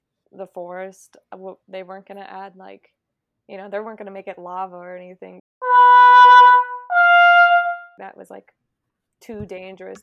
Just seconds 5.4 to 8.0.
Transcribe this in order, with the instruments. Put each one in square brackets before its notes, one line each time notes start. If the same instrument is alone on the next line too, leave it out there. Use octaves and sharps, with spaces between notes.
[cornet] B4
F5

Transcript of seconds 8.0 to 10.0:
That was like too dangerous.